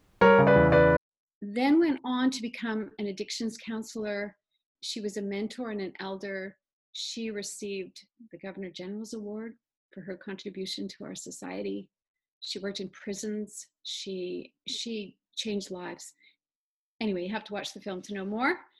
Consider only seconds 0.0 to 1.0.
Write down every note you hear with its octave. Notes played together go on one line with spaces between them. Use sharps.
G3 A#4 C#5
C#3
B4 D5
E2
C#3 B4 D5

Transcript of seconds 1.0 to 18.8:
then went on to become an addictions counselor. She was a mentor and an elder. She received the Governor General's Award for her contribution to our society. She worked in prisons. She she changed lives. Anyway, you have to watch the film to know more.